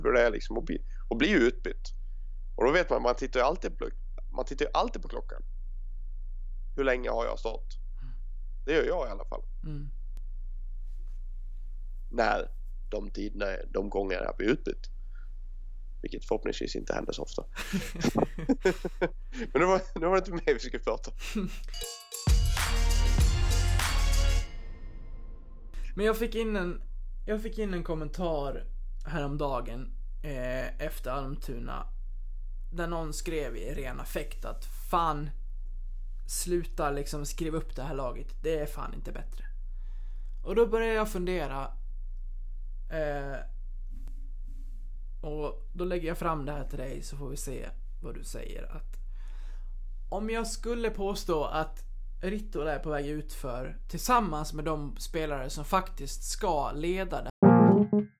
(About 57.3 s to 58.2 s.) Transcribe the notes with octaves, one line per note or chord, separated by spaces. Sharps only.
A#2 F3 G3 A#3
G#3
G3
G#3
G#3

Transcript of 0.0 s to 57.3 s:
hur det är liksom att bli, att bli utbytt. Och då vet man, man tittar ju alltid på, man tittar alltid på klockan. Hur länge har jag stått? Det gör jag i alla fall. Mm. När de tiderna, de gånger jag blir utbytt. Vilket förhoppningsvis inte händer så ofta. men nu var, nu var det inte mig vi skulle prata om. Men jag fick in en, jag fick in en kommentar häromdagen eh, efter Almtuna. Där någon skrev i ren affekt att fan, sluta liksom skriva upp det här laget. Det är fan inte bättre. Och då började jag fundera. Eh, och då lägger jag fram det här till dig så får vi se vad du säger. Att om jag skulle påstå att Rittola är på väg ut för tillsammans med de spelare som faktiskt ska leda det